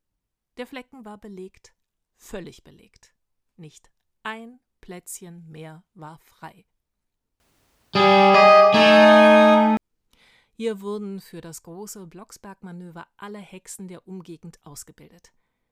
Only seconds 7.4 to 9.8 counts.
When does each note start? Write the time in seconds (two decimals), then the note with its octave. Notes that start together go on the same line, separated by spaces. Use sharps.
7.95 G3 G#4
8.34 G4 G#4 D#5
8.74 A3 D#4 G#5 D#6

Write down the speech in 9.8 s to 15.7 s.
Hier wurden für das große Blocksberg-Manöver alle Hexen der Umgegend ausgebildet.